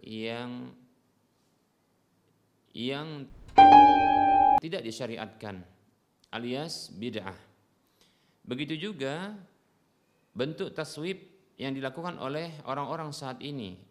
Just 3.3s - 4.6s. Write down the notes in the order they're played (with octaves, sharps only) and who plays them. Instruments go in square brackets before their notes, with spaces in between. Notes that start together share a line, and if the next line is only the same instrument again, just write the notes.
[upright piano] G5
G#5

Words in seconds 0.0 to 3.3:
yang yang